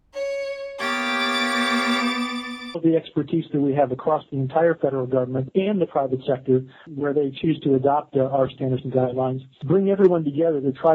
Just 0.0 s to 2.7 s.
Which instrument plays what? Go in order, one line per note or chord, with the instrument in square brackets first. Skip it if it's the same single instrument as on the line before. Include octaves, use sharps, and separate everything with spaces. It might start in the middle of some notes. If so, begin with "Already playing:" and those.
[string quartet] C#5
[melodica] A#3 G4 C#5 [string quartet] B3 D6 A6